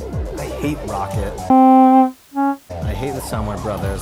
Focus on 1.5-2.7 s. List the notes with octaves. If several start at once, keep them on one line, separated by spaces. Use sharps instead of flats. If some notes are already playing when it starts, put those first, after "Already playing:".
Already playing: C4
C#4